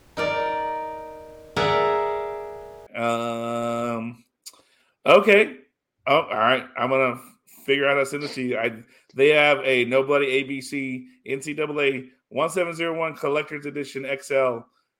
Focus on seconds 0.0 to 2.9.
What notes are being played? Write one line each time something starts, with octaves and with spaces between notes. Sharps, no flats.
D#4 A#4 D5
G#4 A#4 D5 E5 F#5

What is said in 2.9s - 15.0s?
Um. Okay. Oh, all right. I'm gonna figure out how to send this to you. I they have a No Bloody ABC NCAA one seven zero one Collector's Edition XL,